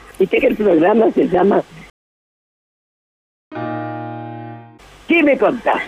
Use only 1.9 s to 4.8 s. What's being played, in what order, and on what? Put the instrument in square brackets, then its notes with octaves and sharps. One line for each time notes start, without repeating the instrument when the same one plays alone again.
[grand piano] A#2 D#4